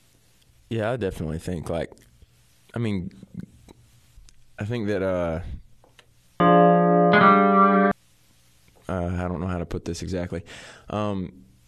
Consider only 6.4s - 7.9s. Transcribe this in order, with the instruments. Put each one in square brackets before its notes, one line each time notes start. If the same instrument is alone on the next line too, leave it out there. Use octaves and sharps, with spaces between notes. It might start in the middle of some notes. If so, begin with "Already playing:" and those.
Already playing: [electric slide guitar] F3 [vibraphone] D4 G#4 D5 F5
[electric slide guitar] G#3
G3